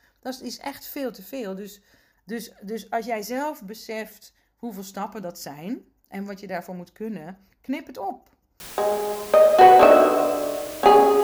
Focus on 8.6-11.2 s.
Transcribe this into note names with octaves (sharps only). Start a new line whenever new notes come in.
G#3
D#5
F#4 B4
D3 D#3 E5
C#4 G#4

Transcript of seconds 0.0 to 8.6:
Dat is echt veel te veel. Dus, dus, dus als jij zelf beseft hoeveel stappen dat zijn en wat je daarvoor moet kunnen, knip het op.